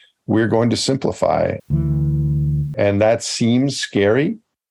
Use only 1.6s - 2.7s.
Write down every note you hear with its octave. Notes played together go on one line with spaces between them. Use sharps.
D2 E3